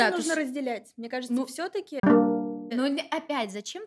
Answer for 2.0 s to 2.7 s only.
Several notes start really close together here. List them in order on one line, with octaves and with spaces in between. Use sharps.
G3 D4 A#3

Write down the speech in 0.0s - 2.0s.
Да, нужно есть, разделять. Мне кажется, ну, все-таки